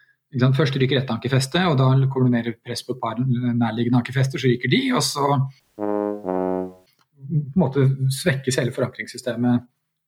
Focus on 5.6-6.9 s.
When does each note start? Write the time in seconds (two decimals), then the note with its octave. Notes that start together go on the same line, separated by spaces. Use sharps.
5.78 G#2
6.25 F#2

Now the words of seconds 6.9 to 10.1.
på en måte svekkes hele forankringssystemet